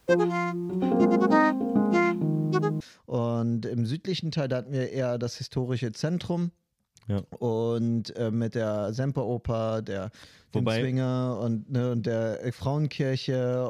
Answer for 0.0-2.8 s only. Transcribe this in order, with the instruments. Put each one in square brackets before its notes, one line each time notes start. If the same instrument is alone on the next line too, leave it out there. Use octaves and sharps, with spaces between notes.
[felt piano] F3 [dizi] C5
[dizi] G#4
F4
[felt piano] F#3
C4
A#3
[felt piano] G#3 [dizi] F4
[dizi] F4
F#4
[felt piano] C4 [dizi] D#4
[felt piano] A#3
G#3
[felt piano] F3 [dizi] F4
[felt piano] D#3
[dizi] F#4
G#4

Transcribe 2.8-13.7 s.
Und im südlichen Teil, da hatten wir eher das historische Zentrum. Ja. Und äh, mit der Semperoper, der Wobei- Zwinger und, ne, und der Frauenkirche.